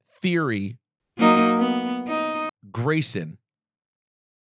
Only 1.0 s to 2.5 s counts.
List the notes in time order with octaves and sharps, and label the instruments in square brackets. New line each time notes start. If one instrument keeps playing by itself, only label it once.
[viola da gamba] F#3 A#3 D#4
B3
D#4